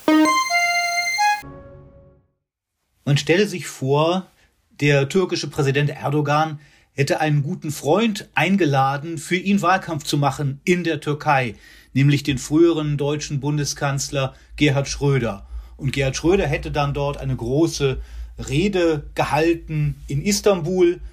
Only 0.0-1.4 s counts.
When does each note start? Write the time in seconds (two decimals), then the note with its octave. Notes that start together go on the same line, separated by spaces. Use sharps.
0.08 D#4
0.25 C6 C7
0.50 F5
1.18 G#5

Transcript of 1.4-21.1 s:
Man stelle sich vor, der türkische Präsident Erdogan hätte einen guten Freund eingeladen, für ihn Wahlkampf zu machen in der Türkei, nämlich den früheren deutschen Bundeskanzler Gerhard Schröder. Und Gerhard Schröder hätte dann dort eine große Rede gehalten in Istanbul.